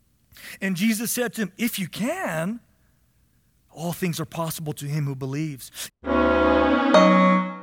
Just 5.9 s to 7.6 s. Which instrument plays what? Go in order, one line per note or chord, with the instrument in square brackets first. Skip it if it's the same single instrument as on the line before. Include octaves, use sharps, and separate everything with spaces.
[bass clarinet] D2 [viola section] B3 C#4 D#4
[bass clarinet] F#3 [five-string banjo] D#5